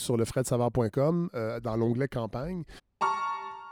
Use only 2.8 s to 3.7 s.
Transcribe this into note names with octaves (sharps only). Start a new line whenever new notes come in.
A5 A#5 C#6 F6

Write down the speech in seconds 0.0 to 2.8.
sur le fredsavard.com dans l'onglet campagne.